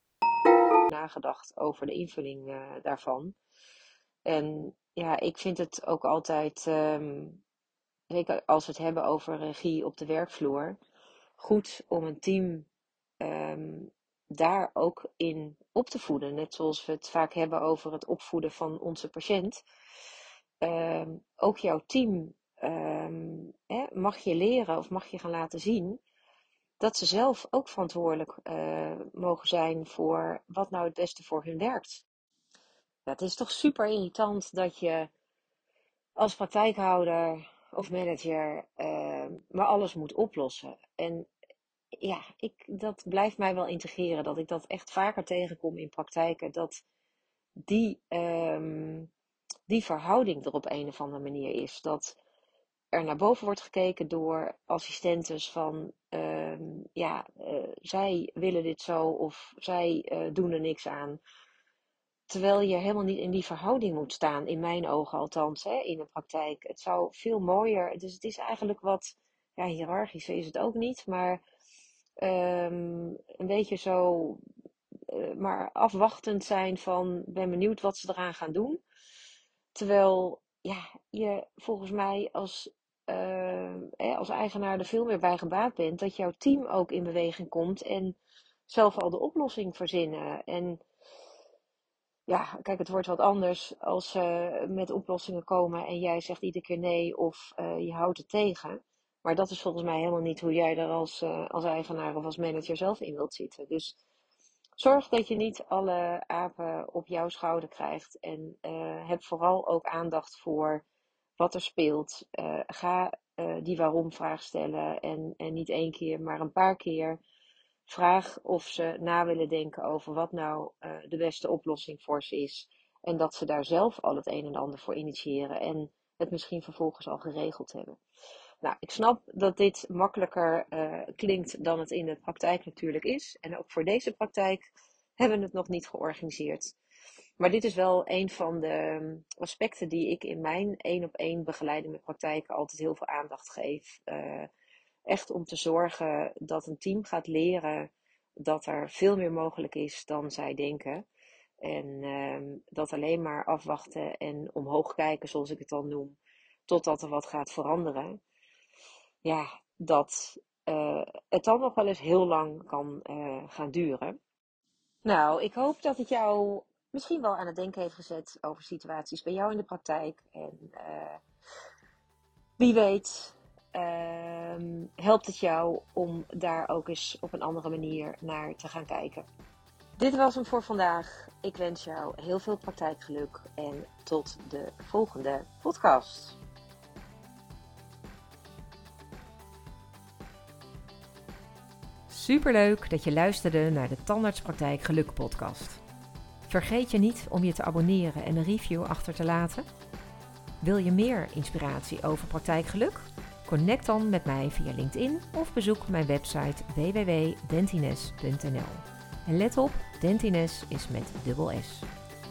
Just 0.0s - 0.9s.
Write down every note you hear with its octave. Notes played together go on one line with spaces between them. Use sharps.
A#5
E4 F4 A#4 B4 F5 G5
A4 A5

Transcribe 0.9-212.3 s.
nagedacht over de invulling uh, daarvan. En ja, ik vind het ook altijd, um, zeker als we het hebben over regie op de werkvloer, goed om een team um, daar ook in op te voeden. Net zoals we het vaak hebben over het opvoeden van onze patiënt. Um, ook jouw team hè, mag je leren of mag je gaan laten zien dat ze zelf ook verantwoordelijk uh, mogen zijn voor wat nou het beste voor hun werkt. Ja, het is toch super irritant dat je als praktijkhouder of manager uh, maar alles moet oplossen. En ja, ik, dat blijft mij wel integreren. Dat ik dat echt vaker tegenkom in praktijken. Dat die, um, die verhouding er op een of andere manier is. Dat er naar boven wordt gekeken door assistentes van uh, ja, uh, zij willen dit zo of zij uh, doen er niks aan. Terwijl je helemaal niet in die verhouding moet staan, in mijn ogen althans, hè, in de praktijk. Het zou veel mooier, dus het is eigenlijk wat, ja, hiërarchisch is het ook niet, maar um, een beetje zo, uh, maar afwachtend zijn van, ben benieuwd wat ze eraan gaan doen. Terwijl ja, je volgens mij als uh, als eigenaar er veel meer bij gebaat bent, dat jouw team ook in beweging komt en zelf al de oplossing verzinnen. En ja, kijk, het wordt wat anders als ze met oplossingen komen en jij zegt iedere keer nee of uh, je houdt het tegen. Maar dat is volgens mij helemaal niet hoe jij er als, uh, als eigenaar of als manager zelf in wilt zitten. Dus zorg dat je niet alle apen op jouw schouder krijgt. En uh, heb vooral ook aandacht voor wat er speelt. Uh, ga uh, die waarom-vraag stellen. En, en niet één keer, maar een paar keer. Vraag of ze na willen denken over wat nou de beste oplossing voor ze is. En dat ze daar zelf al het een en ander voor initiëren. En het misschien vervolgens al geregeld hebben. Nou, ik snap dat dit makkelijker uh, klinkt dan het in de praktijk natuurlijk is. En ook voor deze praktijk hebben we het nog niet georganiseerd. Maar dit is wel een van de ehm, aspecten die ik in mijn één op één begeleiding met praktijken altijd heel veel aandacht geef. Uh, echt om te zorgen dat een team gaat leren dat er veel meer mogelijk is dan zij denken. En uh, dat alleen maar afwachten en omhoog kijken, zoals ik het dan noem, totdat er wat gaat veranderen. Ja, dat uh, het dan nog wel eens heel lang kan uh, gaan duren. Nou, ik hoop dat het jou misschien wel aan het denken heeft gezet over situaties bij jou in de praktijk. En uh, wie weet, uh, helpt het jou om daar ook eens op een andere manier naar te gaan kijken. Dit was hem voor vandaag. Ik wens jou heel veel praktijkgeluk en tot de volgende podcast. Superleuk dat je luisterde naar de Tandartspraktijk Geluk podcast. Vergeet je niet om je te abonneren en een review achter te laten. Wil je meer inspiratie over praktijkgeluk? Connect dan met mij via LinkedIn of bezoek mijn website www.dentines.nl. En let op, Dentines is met dubbel S.